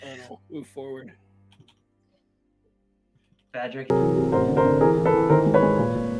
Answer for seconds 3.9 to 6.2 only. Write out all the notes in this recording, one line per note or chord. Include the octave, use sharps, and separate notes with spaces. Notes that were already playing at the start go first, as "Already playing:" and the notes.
Already playing: C3 F#3 G#4 A#4
E3
C3
A1 A#4 C5
D3
A#4 C5
D3
E3 G#4 A#4
E3
A4 B4
E3
D#3 A#4 C5
G#3
B4 C#5
G#3
A#2
A#2